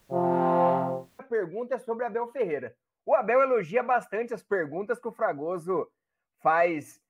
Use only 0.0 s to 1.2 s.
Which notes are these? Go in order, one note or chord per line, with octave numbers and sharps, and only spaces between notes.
C3 F3